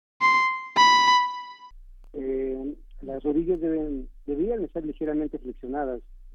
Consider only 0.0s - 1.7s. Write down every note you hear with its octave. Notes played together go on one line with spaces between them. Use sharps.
C6
B5